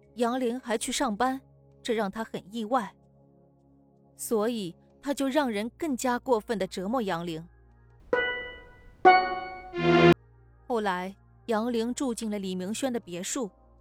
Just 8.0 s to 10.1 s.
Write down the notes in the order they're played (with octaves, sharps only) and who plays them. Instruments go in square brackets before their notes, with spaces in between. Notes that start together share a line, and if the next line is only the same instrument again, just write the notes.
[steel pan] B4
F#4 F#5
[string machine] E2 F4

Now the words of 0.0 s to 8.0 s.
杨玲还去上班，这让她很意外。所以，他就让人更加过分的折磨杨玲。